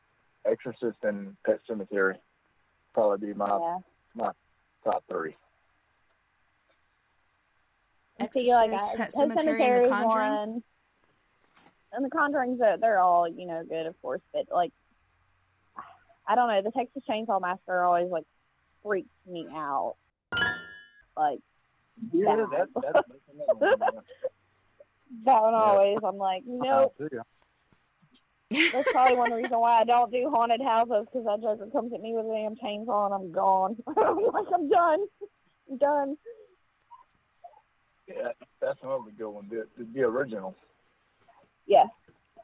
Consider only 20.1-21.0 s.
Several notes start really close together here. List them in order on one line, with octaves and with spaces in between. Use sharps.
F6 F#7 G#6 A6